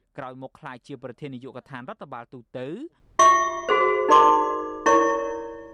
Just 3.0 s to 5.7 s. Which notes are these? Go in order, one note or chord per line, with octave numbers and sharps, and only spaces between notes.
F4 G4 E5 C#6
F#4 G#4 C5
D#4 A#4 D5 C6 D6
E4 A#4 C#5 D5 C#6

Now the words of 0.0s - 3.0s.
ក្រោយមកក្លាយជាប្រធាននាយកដ្ឋានរដ្ឋបាលទូទៅ